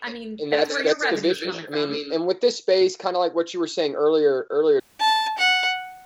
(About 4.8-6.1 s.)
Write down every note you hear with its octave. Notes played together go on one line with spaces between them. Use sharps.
A5
F#5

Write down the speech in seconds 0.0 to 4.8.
I mean, and that's, that's that's the vision. I mean, and with this space, kind of like what you were saying earlier, earlier,